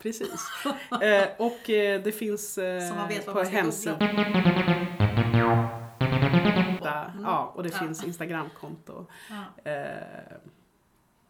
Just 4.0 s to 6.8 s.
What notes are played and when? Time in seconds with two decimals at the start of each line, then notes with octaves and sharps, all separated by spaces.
4.01 G#3
4.18 G#3
4.34 F#3
4.45 F3
4.56 F#3
4.68 F3
5.00 G#2
5.17 A#2
5.34 A#2
6.01 C3
6.12 C3
6.22 C#3
6.33 F3
6.45 G#3
6.56 F#3